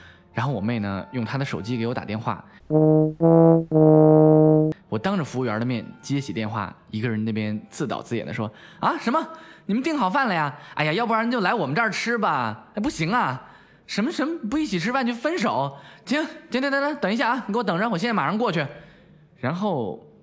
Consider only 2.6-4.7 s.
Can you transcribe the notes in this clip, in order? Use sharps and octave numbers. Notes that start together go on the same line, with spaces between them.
D#3
E3
D#3